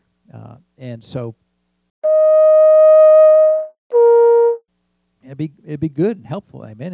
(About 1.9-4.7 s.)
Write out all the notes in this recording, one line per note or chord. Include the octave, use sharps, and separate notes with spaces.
D#5
A#4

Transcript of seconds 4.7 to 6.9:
it'd be it'd be good and helpful, amen.